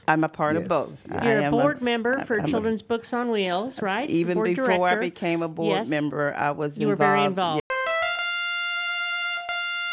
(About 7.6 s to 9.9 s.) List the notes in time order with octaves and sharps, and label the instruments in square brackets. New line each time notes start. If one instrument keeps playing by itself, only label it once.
[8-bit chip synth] C5
E5
F5
F5
F5